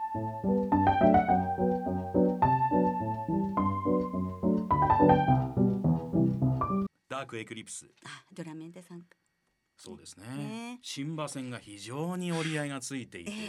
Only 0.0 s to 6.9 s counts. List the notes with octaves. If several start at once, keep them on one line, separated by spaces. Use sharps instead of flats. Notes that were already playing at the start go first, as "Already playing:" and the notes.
Already playing: A5
A2
G3 B3
G2 A5
G5
F#3 A3 D4 E5
F#5
F#2 G5
F#3 B3
F#2
F#3 B3 D4
C3 A5
F#3 B3 D4
A2
E3 G3
G2 C6
F#3 B3 D4
F#2
F#3 A3 D4
D2 B5
G5
A5
D3 F#3 B3 D4
G5
C2
B2 G3
E2
C3 E3 G3
C2
D6
G3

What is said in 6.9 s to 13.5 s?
ダークエクリプス。あドゥラメンテ3区。そうですね。ね。新馬戦が非常に折り合いがついていて、ええ。